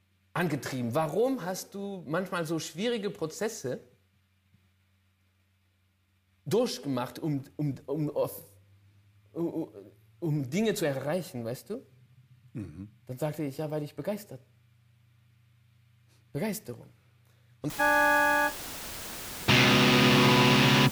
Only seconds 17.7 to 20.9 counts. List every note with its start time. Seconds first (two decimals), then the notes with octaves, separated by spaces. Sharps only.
17.79 D4 G#5
19.49 C#2 B2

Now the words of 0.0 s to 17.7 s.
angetrieben? Warum hast du manchmal so schwierige Prozesse durchgemacht, um, um, um, um, um Dinge zu erreichen, weißt du? Mhm. Dann sagte ich, ja, weil ich begeistert. Begeisterung. Und